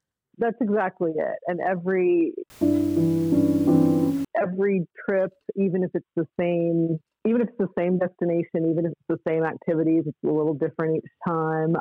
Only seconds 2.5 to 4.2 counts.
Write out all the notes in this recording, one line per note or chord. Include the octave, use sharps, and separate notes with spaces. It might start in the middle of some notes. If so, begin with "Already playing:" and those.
G2 D4 E4
E3
G2 C#4
E3 C4 D4
C#4